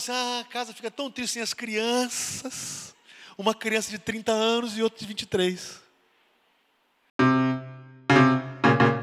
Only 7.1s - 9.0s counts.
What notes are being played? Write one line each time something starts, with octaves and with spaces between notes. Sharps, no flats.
C3
C#3
C3
A#2 C#3
A#2 C#3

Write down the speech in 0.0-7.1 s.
assim: ah, a casa fica tão triste sem as crianças. Uma criança de 30 anos e outra de 23.